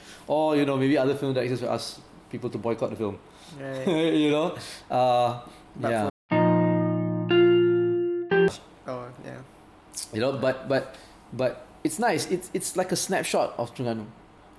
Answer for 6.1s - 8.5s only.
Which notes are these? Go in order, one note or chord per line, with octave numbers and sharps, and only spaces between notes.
A#2 F3 D#4
F4
F3 G4